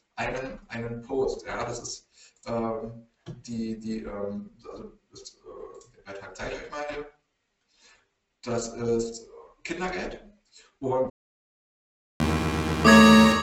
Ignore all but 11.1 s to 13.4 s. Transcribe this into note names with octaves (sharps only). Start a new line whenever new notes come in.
D#2
D#2 A3 C#5 A#5 D6 D#6 G#6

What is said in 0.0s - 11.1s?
einen, einen Post, ja, das ist ähm, die, die, ähm, also das, äh, den Beitrag. Das ist Kindergeld. Und